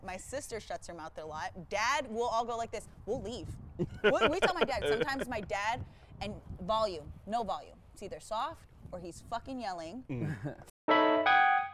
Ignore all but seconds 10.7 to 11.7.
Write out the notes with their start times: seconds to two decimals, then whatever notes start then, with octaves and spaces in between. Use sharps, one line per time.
10.88 D#4 A4 C#5 E5 B5
11.26 F#5 G5 D#6 G#6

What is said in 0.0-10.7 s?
My sister shuts her mouth a lot. Dad we'll all go like this. We'll leave. we, we tell my dad. Sometimes my dad and volume, no volume. It's either soft or he's fucking yelling, mm.